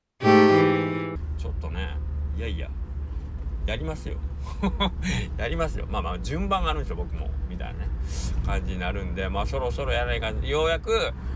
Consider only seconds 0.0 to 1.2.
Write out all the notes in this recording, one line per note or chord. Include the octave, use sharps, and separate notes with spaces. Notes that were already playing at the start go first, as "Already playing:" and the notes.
G#2 A3 G4
E3